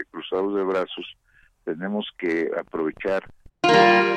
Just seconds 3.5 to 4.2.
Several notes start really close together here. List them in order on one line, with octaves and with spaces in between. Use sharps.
F4 A#3 G3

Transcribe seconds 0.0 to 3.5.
cruzados de brazos. Tenemos que aprovechar